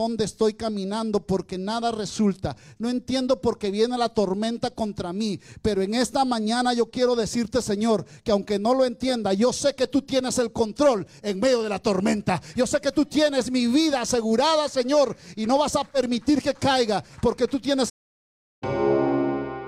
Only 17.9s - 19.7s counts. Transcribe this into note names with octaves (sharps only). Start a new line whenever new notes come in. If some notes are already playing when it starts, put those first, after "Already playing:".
C#2 C3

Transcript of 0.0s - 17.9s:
dónde estoy caminando, porque nada resulta, no entiendo por qué viene la tormenta contra mí, pero en esta mañana yo quiero decirte, Señor, que aunque no lo entienda, yo sé que tú tienes el control en medio de la tormenta, yo sé que tú tienes mi vida asegurada, Señor, y no vas a permitir que caiga, porque tú tienes